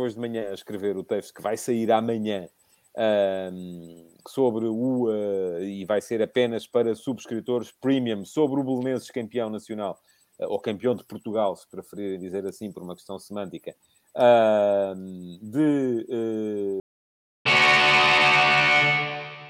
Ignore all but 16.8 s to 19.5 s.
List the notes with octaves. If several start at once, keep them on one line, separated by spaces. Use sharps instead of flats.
D3 F#4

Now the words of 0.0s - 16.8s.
hoje de manhã a escrever o texto que vai sair amanhã uh, sobre o, uh, e vai ser apenas para subscritores premium, sobre o Belenenses campeão nacional, ou campeão de Portugal, se preferirem dizer assim, por uma questão semântica, de